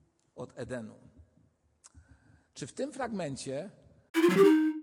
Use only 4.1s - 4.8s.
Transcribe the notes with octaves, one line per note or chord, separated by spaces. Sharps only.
E4
F4
F#3
G4
D#4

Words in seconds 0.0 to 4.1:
od Edenu. Czy w tym fragmencie